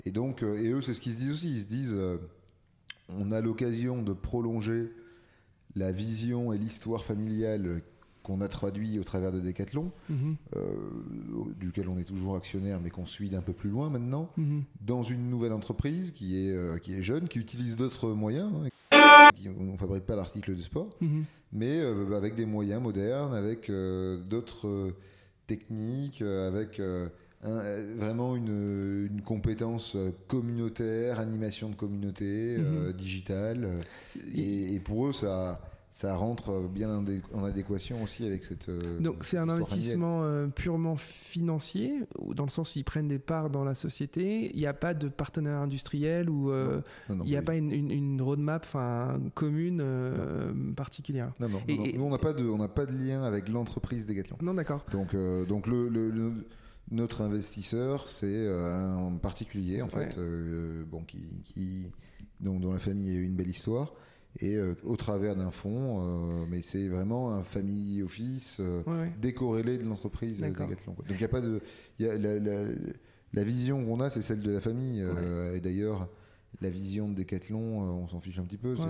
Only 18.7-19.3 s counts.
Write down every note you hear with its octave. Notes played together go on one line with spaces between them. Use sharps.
D4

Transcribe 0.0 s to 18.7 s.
Et donc, et eux, c'est ce qu'ils se disent aussi. Ils se disent, on a l'occasion de prolonger la vision et l'histoire familiale qu'on a traduit au travers de Decathlon, mhm. euh, duquel on est toujours actionnaire, mais qu'on suit d'un peu plus loin maintenant, mhm. dans une nouvelle entreprise qui est, euh, qui est jeune, qui utilise d'autres moyens, hein,